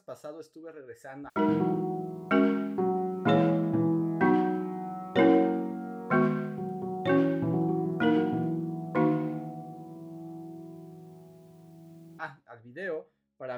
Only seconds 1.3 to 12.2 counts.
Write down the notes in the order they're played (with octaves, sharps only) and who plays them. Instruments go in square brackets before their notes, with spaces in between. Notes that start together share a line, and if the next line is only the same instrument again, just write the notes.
[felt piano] F#3 [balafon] G#3 D#4 A#4
[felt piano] E3
F#3
F#3
[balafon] G#3 C#4 F#4 A#4
[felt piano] F#3
[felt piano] E3 G#3 [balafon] A#3 E4 G#4 C#5
[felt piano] E3
[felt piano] F#3 [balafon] B3 D#4 F#4
[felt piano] F#3 A#3 [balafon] C#4 E4 A#4 C#5
[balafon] D#3 G#3 B3 F#4
[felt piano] F#3
F#3
[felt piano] E3 [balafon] C#4 F#4 C#5
[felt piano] E3
F#3
F#3
F#3
[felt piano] E3 [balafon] A#3 D#4 A#4
[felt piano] F#3
E3
[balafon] D#3 A#3 D#4 F#4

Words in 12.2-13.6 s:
ah, al video para